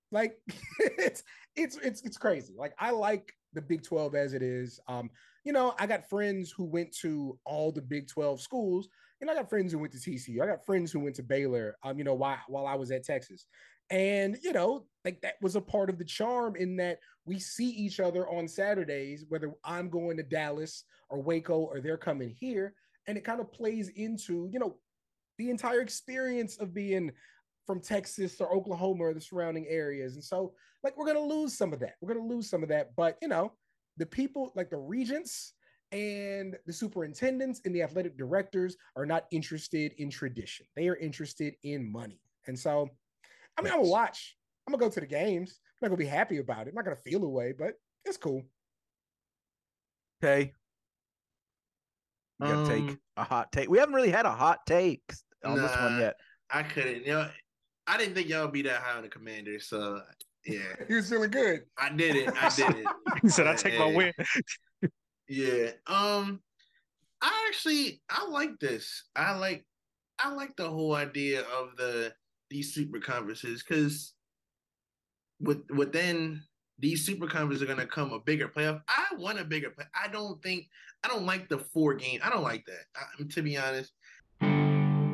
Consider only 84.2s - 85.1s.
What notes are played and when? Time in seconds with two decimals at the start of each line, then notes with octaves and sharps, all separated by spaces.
84.41 D3 G3 D4 A4